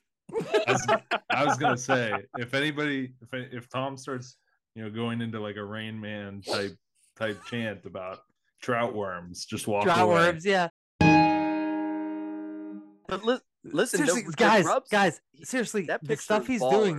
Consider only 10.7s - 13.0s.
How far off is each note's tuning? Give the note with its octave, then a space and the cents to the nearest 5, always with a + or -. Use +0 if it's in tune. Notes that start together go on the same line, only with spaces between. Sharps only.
G3 +45 D#4 +0 G#5 -10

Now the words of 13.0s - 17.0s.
But li- listen, seriously, the, the guys, rubs- guys, seriously, the stuff is he's doing